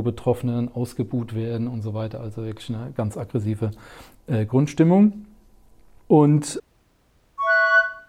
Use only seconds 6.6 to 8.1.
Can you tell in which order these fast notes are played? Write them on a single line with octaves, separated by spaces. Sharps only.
C#6 E5 F#6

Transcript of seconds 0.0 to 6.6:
Betroffene ausgebuht werden und so weiter. Also wirklich eine ganz aggressive äh, Grundstimmung. Und